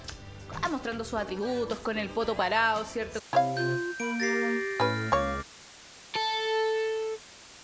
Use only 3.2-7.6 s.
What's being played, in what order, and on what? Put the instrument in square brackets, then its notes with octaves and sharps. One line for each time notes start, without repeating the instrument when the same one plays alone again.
[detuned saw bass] C3 [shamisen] E4 C#5 F5
[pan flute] F4 [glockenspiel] G6
[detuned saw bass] A#3 [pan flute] B5 [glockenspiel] D7
[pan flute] G4 [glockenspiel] A6 A#6 C7
[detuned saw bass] A2 [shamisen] C#4 B4 [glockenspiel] F6
[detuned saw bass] C#2 [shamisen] A#3 C#5 [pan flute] F5 [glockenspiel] D6
[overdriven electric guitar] A4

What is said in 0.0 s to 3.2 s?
ah, mostrando sus atributos, con el poto parado, ¿cierto?